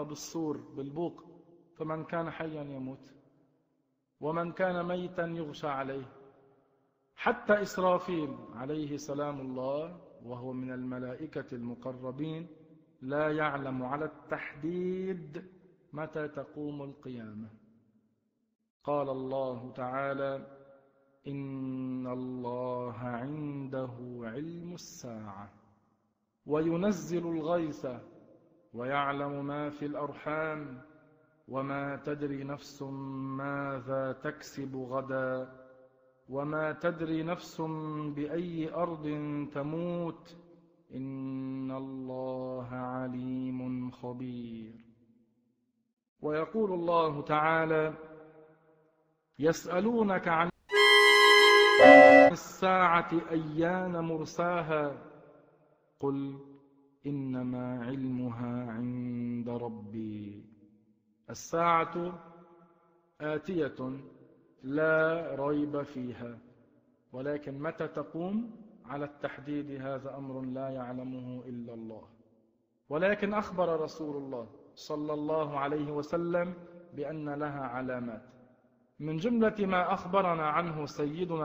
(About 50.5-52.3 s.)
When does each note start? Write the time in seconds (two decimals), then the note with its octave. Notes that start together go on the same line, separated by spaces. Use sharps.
50.73 G#4 B5 C6
51.80 C#4 C5 D5 E5 F#5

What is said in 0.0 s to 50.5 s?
بالصور بالبوق. فمن كان حيا يموت ومن كان ميتا يغشى عليه. حتى إسرافيل عليه سلام الله وهو من الملائكة المقربين لا يعلم على التحديد متى تقوم القيامة. قال الله تعالى إن الله عنده علم الساعة وينزل الغيث ويعلم ما في الأرحام وما تدري نفس ماذا تكسب غدا وما تدري نفس بأي أرض تموت إن الله عليم خبير. ويقول الله تعالى يسألونك عن